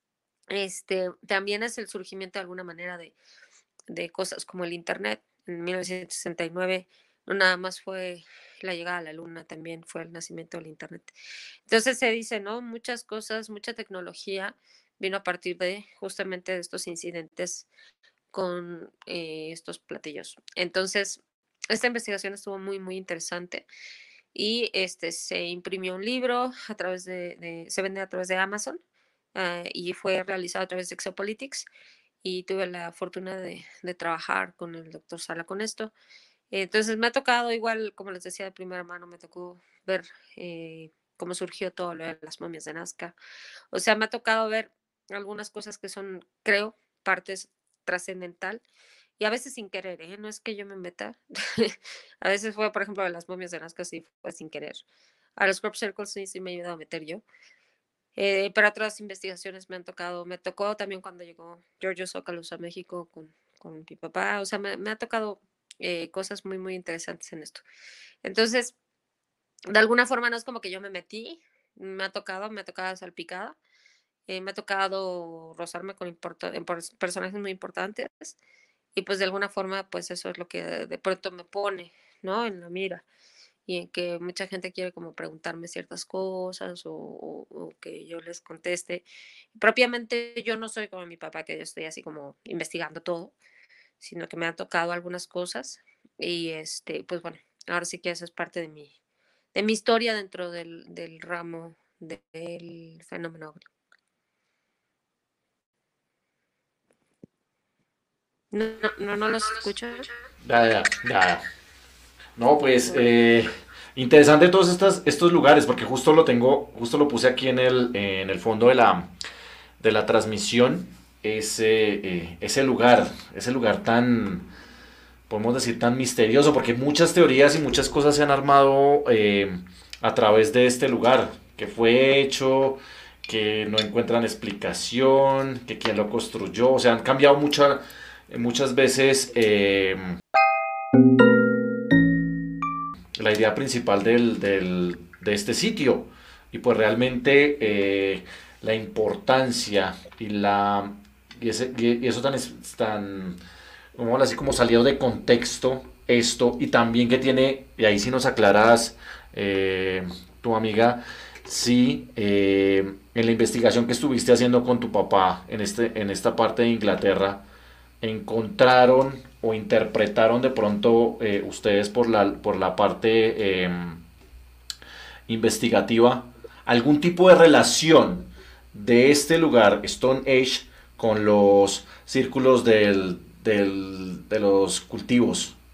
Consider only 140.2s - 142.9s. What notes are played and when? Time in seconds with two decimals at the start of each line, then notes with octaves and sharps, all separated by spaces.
140.34 E5 G5 D#6 C7 D#7
140.93 B2 B3 C4 G4
141.19 A3 A#4 B4 F6 A#6
141.91 G#1 E3 C#4 A#6
142.62 D6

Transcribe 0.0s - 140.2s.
este, también es el surgimiento de alguna manera de, de cosas como el Internet. En 1969 no nada más fue la llegada a la luna, también fue el nacimiento del Internet. Entonces se dice, ¿no? Muchas cosas, mucha tecnología vino a partir de justamente de estos incidentes con eh, estos platillos. Entonces, esta investigación estuvo muy, muy interesante y este se imprimió un libro a través de, se vende a través de Amazon uh, y fue realizado a través de Exopolitics y tuve la fortuna de, de trabajar con el doctor Sala con esto. Entonces me ha tocado, igual como les decía de primera mano, me tocó ver eh, cómo surgió todo lo de las momias de Nazca. O sea, me ha tocado ver algunas cosas que son, creo, partes trascendental y a veces sin querer, ¿eh? no es que yo me meta. a veces fue, por ejemplo, de las momias de Nazca, sí fue sin querer. A los crop circles sí, sí me he ayudado a meter yo. Eh, pero otras investigaciones me han tocado, me tocó también cuando llegó Giorgio Zócalos a México con, con mi papá, o sea, me, me ha tocado eh, cosas muy, muy interesantes en esto. Entonces, de alguna forma no es como que yo me metí, me ha tocado, me ha tocado salpicada, eh, me ha tocado rozarme con personajes muy importantes y pues de alguna forma pues eso es lo que de pronto me pone, ¿no? En la mira y en que mucha gente quiere como preguntarme ciertas cosas o, que yo les conteste. Propiamente yo no soy como mi papá, que yo estoy así como investigando todo, sino que me han tocado algunas cosas y este, pues bueno, ahora sí que eso es parte de mi, de mi historia dentro del, del ramo del fenómeno No, no, no los escucho. Ya, ya, ya. No, pues eh, interesante todos estas, estos lugares, porque justo lo tengo, justo lo puse aquí en el, en el fondo de la, de la transmisión, ese, eh, ese lugar, ese lugar tan, podemos decir, tan misterioso, porque muchas teorías y muchas cosas se han armado eh, a través de este lugar, que fue hecho, que no encuentran explicación, que quién lo construyó, o sea, han cambiado mucha muchas veces eh,